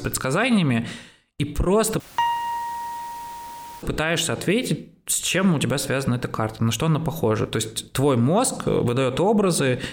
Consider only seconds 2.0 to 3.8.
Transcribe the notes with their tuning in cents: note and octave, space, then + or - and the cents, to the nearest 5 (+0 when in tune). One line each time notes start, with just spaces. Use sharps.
A#5 +15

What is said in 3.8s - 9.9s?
пытаешься ответить, с чем у тебя связана эта карта, на что она похожа. То есть твой мозг выдает образы